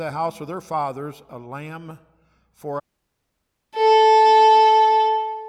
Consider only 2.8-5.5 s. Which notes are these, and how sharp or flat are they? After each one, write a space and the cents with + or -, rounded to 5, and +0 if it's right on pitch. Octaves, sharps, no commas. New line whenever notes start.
A4 -10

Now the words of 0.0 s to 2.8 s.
the house of their fathers, a lamb for